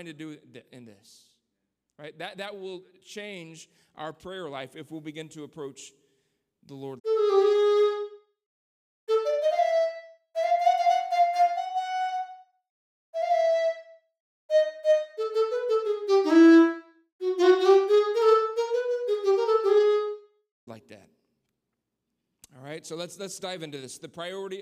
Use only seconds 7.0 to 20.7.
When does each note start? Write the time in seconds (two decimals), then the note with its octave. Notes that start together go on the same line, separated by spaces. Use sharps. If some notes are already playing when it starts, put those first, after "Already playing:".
7.05 A4
7.17 G#4
7.30 G4
7.42 G#4
9.08 A4
9.25 D5
9.42 D#5
9.51 F5
9.59 E5
10.36 E5
10.44 F5
10.60 F5
10.66 F#5
10.78 F5
10.88 F#5
11.11 F5
11.34 F5
11.56 F#5
11.75 F#5
13.14 E5
13.22 F5
13.31 E5
14.50 D#5
14.84 D#5
15.18 A4
15.34 A4
15.51 B4
15.69 A4
15.85 G#4
16.08 G4
16.24 D#4
16.30 E4
17.21 F#4
17.38 F4
17.43 F#4
17.60 F#4
17.66 G4
17.88 G#4
18.15 A#4
18.22 A4
18.56 A#4
18.74 B4
18.90 B4
19.08 G#4
19.24 G4
19.37 A#4
19.46 A4
19.64 G4
19.69 G#4